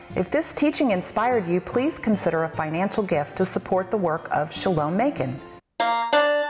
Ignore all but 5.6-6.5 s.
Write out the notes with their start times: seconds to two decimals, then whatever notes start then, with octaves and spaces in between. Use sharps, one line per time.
5.80 A#3
6.13 D4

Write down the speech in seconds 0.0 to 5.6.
If this teaching inspired you, please consider a financial gift to support the work of Shalom Macon.